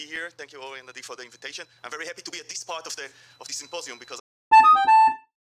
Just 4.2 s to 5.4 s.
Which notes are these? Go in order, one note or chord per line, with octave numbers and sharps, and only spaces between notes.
A5
D#6
G5
A5